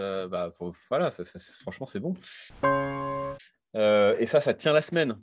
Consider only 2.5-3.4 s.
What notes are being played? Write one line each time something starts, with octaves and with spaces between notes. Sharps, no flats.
C#3 C#5 C6 G6